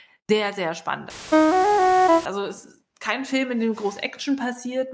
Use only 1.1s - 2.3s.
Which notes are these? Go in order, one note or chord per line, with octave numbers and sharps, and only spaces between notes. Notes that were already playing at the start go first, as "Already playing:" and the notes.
D#4
F#4
G#4
F#4
E4